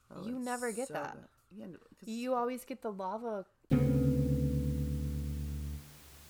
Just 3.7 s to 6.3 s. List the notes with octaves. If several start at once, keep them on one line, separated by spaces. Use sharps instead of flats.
D2 C#3 B3 C4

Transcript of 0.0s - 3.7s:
Oh, you never get so that. Yeah, You always get the lava